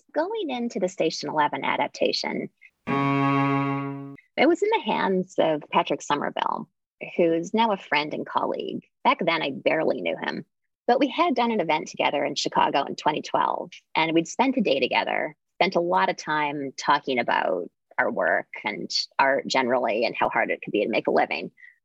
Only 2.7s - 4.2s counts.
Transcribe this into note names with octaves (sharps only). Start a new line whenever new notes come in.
C#3